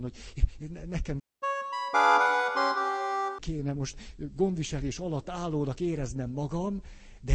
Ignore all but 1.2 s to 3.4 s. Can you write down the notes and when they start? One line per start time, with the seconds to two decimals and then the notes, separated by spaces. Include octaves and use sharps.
1.43 C#5
1.72 B5
1.94 D4 G#4 B4 F5 D6
2.20 B4 F#5
2.56 C#4 G4 C6
2.76 G4